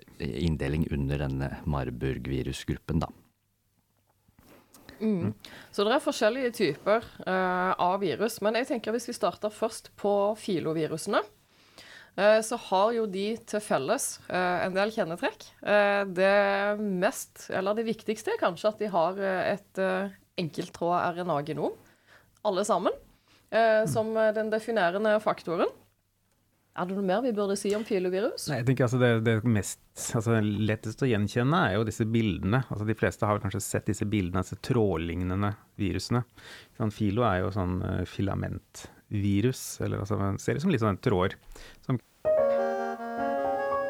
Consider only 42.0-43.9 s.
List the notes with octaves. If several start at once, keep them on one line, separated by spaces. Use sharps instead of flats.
D#5
A#3 C#5
G4
A#3
A#3
C#4 F5
G#4
G5
C#5
C#6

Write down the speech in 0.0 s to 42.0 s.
inndeling under denne Marburg-virusgruppen, da. Mm. Så det er forskjellige typer uh, av virus. Men jeg tenker hvis vi starter først på filovirusene. Eh, så har jo de til felles eh, en del kjennetrekk. Eh, det mest, eller det viktigste, er kanskje at de har et enkelttråd RNA-genom, alle sammen, som den definerende faktoren. Er det noe mer vi burde si om filovirus? Nei, jeg tenker altså det, det mest, altså lettest å gjenkjenne er jo disse bildene. Altså De fleste har kanskje sett disse bildene, disse trådlignende virusene. Sånn, filo er jo sånn filament virus, eller altså, ser ut som litt sånn tråder som